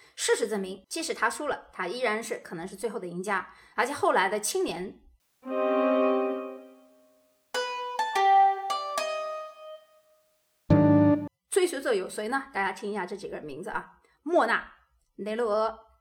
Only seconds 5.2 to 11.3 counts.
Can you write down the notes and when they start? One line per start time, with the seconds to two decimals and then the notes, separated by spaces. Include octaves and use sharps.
5.45 C4 C#4 G4 D#5
7.54 B4
7.99 A5
8.15 G4
8.70 D5
8.98 D#5
10.70 G#2 D#3 F#3 D4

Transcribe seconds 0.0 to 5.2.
事实证明，即使他输了，他依然是可能是最后的赢家。而且后来的青年